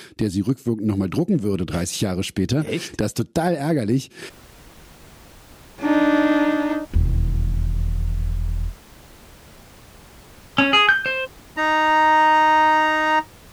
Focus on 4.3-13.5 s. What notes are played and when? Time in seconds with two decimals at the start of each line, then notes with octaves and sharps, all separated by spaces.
5.81 D4 D#4
6.94 E1 D#2
10.58 C#4
10.73 G#4
10.89 G6
11.06 C5
11.57 D#4 A#5